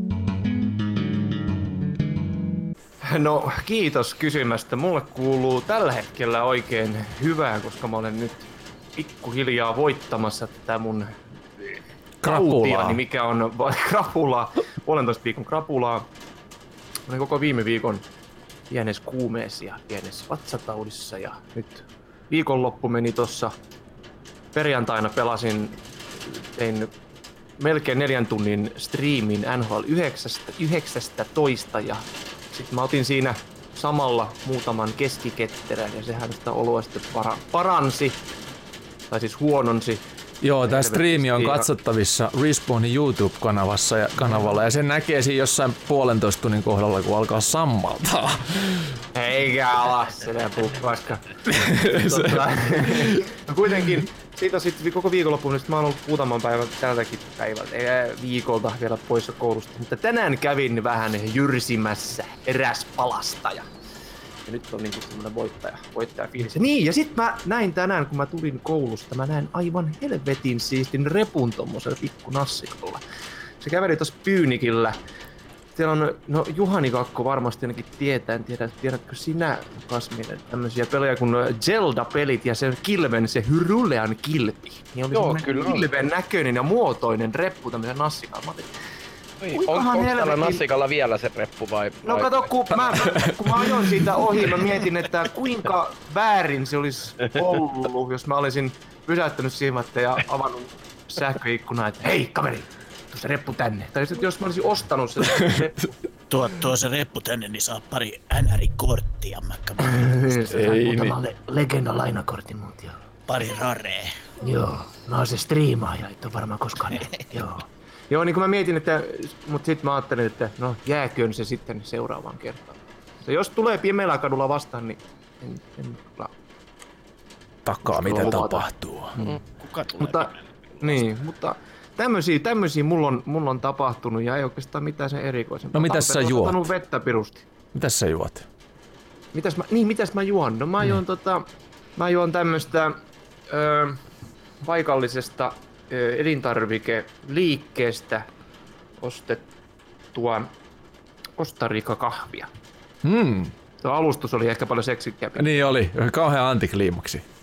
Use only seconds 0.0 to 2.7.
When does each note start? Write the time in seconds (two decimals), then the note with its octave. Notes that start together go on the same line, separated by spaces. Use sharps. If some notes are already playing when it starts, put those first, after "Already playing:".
Already playing: F#3 A3
0.10 F#2
0.27 F#2
0.44 G#2 G#3 B3
0.62 G#2
0.79 G#2
0.96 G#2 D3 F#3
1.13 G#2
1.31 G#2
1.47 F#2
1.65 F#2
1.81 D3
1.99 D3 E3 G#3
2.16 F#2
2.33 F#2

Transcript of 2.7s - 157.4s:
No kiitos kysymästä. Mulle kuuluu tällä hetkellä oikein hyvää, koska mä olen nyt pikkuhiljaa voittamassa tätä mun Krapulaa. tautiani, mikä on krapulaa, puolentoista viikon krapulaa. Mä olin koko viime viikon pienessä kuumeessa ja pienessä vatsataudissa ja nyt viikonloppu meni tossa perjantaina pelasin, tein melkein neljän tunnin striimin NHL 19 ja sitten mä otin siinä samalla muutaman keskiketterän ja sehän sitä oloa sitten para- paransi, tai siis huononsi. Joo, tämä striimi on katsottavissa Respawnin YouTube-kanavassa ja kanavalla ja sen näkee siinä jossain puolentoista tunnin kohdalla, kun alkaa sammaltaa. Eikä alas, se läpuu koska. tota, no kuitenkin, siitä sitten koko viikonloppuun, niin sit mä oon ollut muutaman päivän tältäkin päivältä, ei, viikolta vielä poissa koulusta. Mutta tänään kävin vähän jyrsimässä eräs palastaja. Ja nyt on niinku semmonen voittaja, voittaja fiilis. Niin, ja sit mä näin tänään, kun mä tulin koulusta, mä näin aivan helvetin siistin repun tommosella pikku nassikolla. Se käveli tossa Pyynikillä. Siellä on, no Juhani Kakko varmasti ainakin tietää, en tiedä, tiedätkö sinä Kasminen, tämmöisiä pelejä kuin Zelda-pelit ja se kilven, se Hyrulean kilpi. Niin oli Joo, kyllä on. kilven näköinen ja muotoinen reppu tämmöisen nassikalla. Mä On, onko helvetin- Nassikalla vielä se reppu vai? No vai? kato, kun mä, kun mä ajoin siitä ohi, mä mietin, että kuinka väärin se olisi ollut, jos mä olisin pysäyttänyt silmät ja avannut sähköikkunaa, että hei kaveri, tuu se reppu tänne. Tai sitten jos mä olisin ostanut sen reppu. Tuo, tuo se reppu tänne, niin saa pari NR-korttia, mäkkä Ei Muutama le- legenda lainakortin multa, joo. pari raree. Joo, mä oon se striimaaja, et ole varmaan koskaan joo. Joo, niin kuin mä mietin, että, mutta sitten mä ajattelin, että no jääköön se sitten seuraavaan kertaan. Mutta jos tulee pimeällä kadulla vastaan, niin en, en kyllä Takaa, mitä Luvata. tapahtuu. Kuka tulee Mutta, niin, mutta tämmöisiä, tämmöisiä mulla, on, mulla on tapahtunut ja ei oikeastaan mitään sen erikoisempaa. No mitäs sä juot? ottanut vettä pirusti. Mitäs sä juot? Mitäs mä, niin, mitäs mä juon? No mä juon tota, mä juon tämmöstä ö, paikallisesta elintarvikeliikkeestä ostettua Costa kahvia. Hmm. Tuo alustus oli ehkä paljon seksikkäämpi, Niin oli, kauhean antikliimaksi.